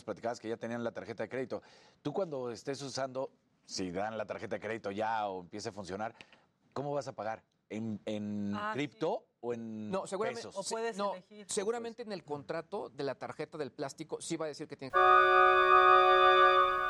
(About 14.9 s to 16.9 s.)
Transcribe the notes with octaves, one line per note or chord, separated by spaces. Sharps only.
F#4 C#5 D#5 F#5 D6 D#6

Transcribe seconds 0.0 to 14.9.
platicabas que ya tenían la tarjeta de crédito. Tú cuando estés usando, si dan la tarjeta de crédito ya o empiece a funcionar, ¿cómo vas a pagar? ¿En, en Ah, cripto o en No, seguramente, pesos? se- no, seguramente en el contrato de la tarjeta del plástico sí va a decir que tiene